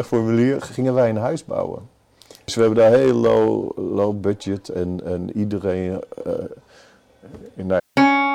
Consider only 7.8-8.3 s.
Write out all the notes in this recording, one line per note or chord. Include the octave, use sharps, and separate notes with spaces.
C#4